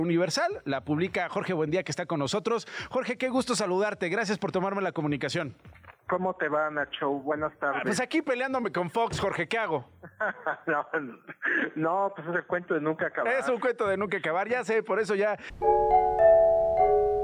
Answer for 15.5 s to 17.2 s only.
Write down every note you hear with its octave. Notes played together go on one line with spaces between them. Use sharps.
F#4 A4 D5 G#5
F#5
E5
G#4 D5 F#5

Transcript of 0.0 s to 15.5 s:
Universal, la publica Jorge Buendía que está con nosotros. Jorge, qué gusto saludarte, gracias por tomarme la comunicación. ¿Cómo te va, Nacho? Buenas tardes. Pues aquí peleándome con Fox, Jorge, ¿qué hago? no, no, pues es el cuento de nunca acabar. Es un cuento de nunca acabar, ya sé, por eso ya,